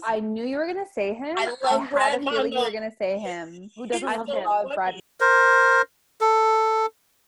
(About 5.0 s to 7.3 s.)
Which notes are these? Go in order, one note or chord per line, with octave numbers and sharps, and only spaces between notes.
A#4 C5
A4